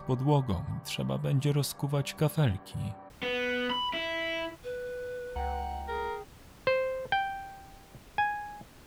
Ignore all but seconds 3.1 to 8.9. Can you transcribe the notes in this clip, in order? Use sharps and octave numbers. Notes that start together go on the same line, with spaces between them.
B3
B5
E4
B4
C#2 F#5 G5 A#5
G#4 A#4
C5
G5
G#5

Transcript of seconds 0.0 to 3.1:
podłogą i trzeba będzie rozkuwać kafelki.